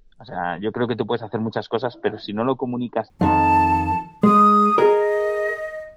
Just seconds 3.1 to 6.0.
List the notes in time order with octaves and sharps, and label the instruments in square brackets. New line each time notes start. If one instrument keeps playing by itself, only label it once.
[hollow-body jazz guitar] F2 D#3 [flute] A5
[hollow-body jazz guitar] G#3 [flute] D#6
[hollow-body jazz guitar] G#4 A#4 [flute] D#5